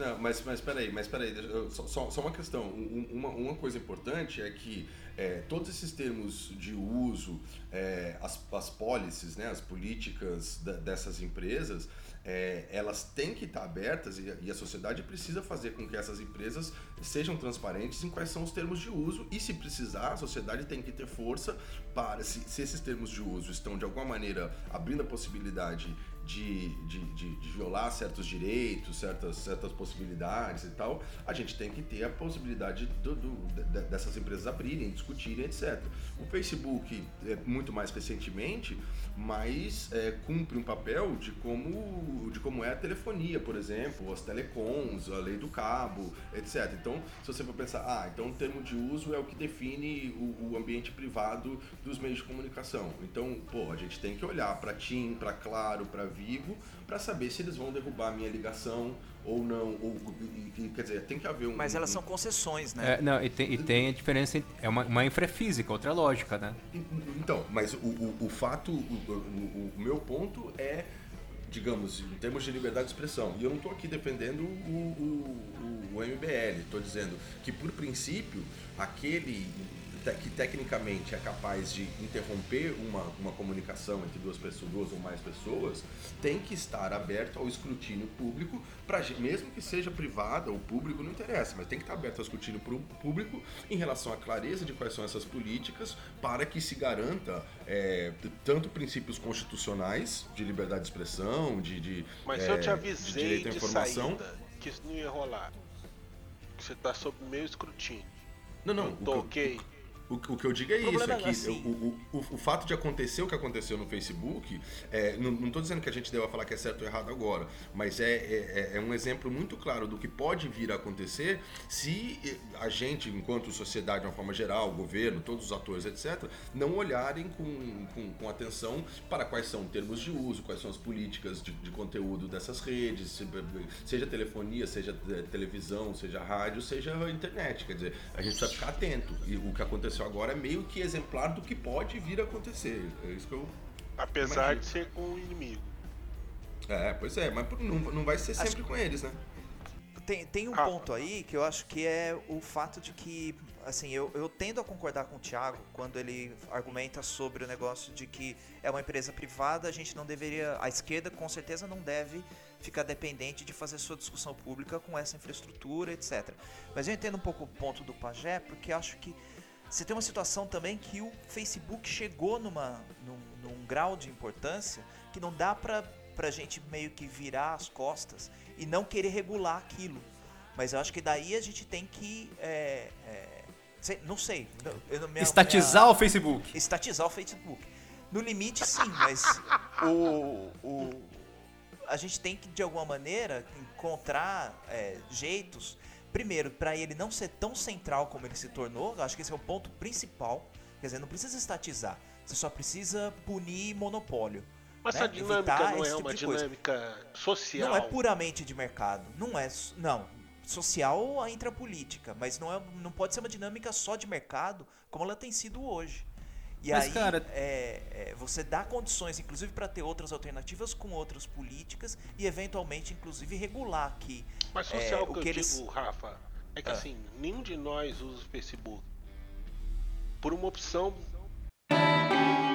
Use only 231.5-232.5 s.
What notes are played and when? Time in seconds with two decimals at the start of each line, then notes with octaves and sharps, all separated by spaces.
231.71 D#2 D4 E4
232.11 C#4 G4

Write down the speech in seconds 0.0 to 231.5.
Não, mas, mas peraí, mas peraí, só, só uma questão. Uma, uma coisa importante é que é, todos esses termos de uso, é, as, as policies, né, as políticas da, dessas empresas, é, elas têm que estar abertas e, e, a sociedade precisa fazer com que essas empresas sejam transparentes em quais são os termos de uso e se precisar, a sociedade tem que ter força para, se, se esses termos de uso estão de alguma maneira abrindo a possibilidade de, de, de, de, violar certos direitos, certas, certas possibilidades e tal, a gente tem que ter a possibilidade do, do, dessas empresas abrirem, discutirem, etc. O Facebook, é, muito mais recentemente, mas é, cumpre um papel de como, de como é a telefonia, por exemplo, as telecoms, a lei do cabo, etc. Então, se você for pensar, ah, então o termo de uso é o que define o, o ambiente privado dos meios de comunicação. Então, pô, a gente tem que olhar para TIM, para Claro, para vivo para saber se eles vão derrubar a minha ligação ou não. Ou, quer dizer, tem que haver um. Mas elas um... são concessões, né? É, não, e tem, e tem a diferença, é uma, uma infrafísica, outra lógica, né? Então, mas o, o, o fato, o, o, o meu ponto é digamos, em termos de liberdade de expressão. E eu não estou aqui defendendo o, o, o MBL, estou dizendo que, por princípio, aquele que tecnicamente é capaz de interromper uma, uma comunicação entre duas pessoas, duas ou mais pessoas, tem que estar aberto ao escrutínio público, pra, mesmo que seja privada ou público, não interessa, mas tem que estar aberto ao escrutínio público em relação à clareza de quais são essas políticas, para que se garanta é, tanto princípios constitucionais de liberdade de expressão, de, de, mas é, eu te avisei de direito à informação. Saída, que isso não ia rolar. Que você está sob meio escrutínio. Não, não. O, o que eu digo é o isso, é que assim. o, o, o, fato de acontecer o que aconteceu no Facebook, é, não estou dizendo que a gente deva falar que é certo ou errado agora, mas é, é, é, um exemplo muito claro do que pode vir a acontecer se a gente, enquanto sociedade de uma forma geral, governo, todos os atores, etc., não olharem com, com, com atenção para quais são termos de uso, quais são as políticas de, de conteúdo dessas redes, seja telefonia, seja televisão, seja rádio, seja internet. Quer dizer, a gente precisa ficar atento. E o que aconteceu isso. Agora é meio que exemplar do que pode vir a acontecer. É isso que eu. Apesar Imagina. de ser com o inimigo. É, pois é, mas não, não vai ser sempre Acho... com eles, né? Tem, tem um ah. ponto aí que eu acho que é o fato de que, assim, eu, eu tendo a concordar com o Thiago quando ele argumenta sobre o negócio de que é uma empresa privada, a gente não deveria, a esquerda com certeza não deve ficar dependente de fazer sua discussão pública com essa infraestrutura, etc. Mas eu entendo um pouco o ponto do Pajé, porque acho que você tem uma situação também que o Facebook chegou numa, num, num grau de importância que não dá pra, pra gente meio que virar as costas e não querer regular aquilo. Mas eu acho que daí a gente tem que. É, é, não sei. Eu, minha, estatizar minha, o Facebook. Estatizar o Facebook. No limite, sim, mas o, o, a gente tem que, de alguma maneira, encontrar é, jeitos. Primeiro, para ele não ser tão central como ele se tornou, eu acho que esse é o ponto principal. Quer dizer, não precisa estatizar, você só precisa punir monopólio. Mas né? essa dinâmica Evitar não é tipo uma dinâmica social. Não é puramente de mercado. Não é. Não. Social entra política, mas não, é, não pode ser uma dinâmica só de mercado como ela tem sido hoje. E mas, aí cara... é, é, você dá condições, inclusive, para ter outras alternativas com outras políticas e eventualmente, inclusive, regular aqui. Mas social é, que, que eu eles... digo, Rafa, é que ah. assim, nenhum de nós usa o Facebook por uma opção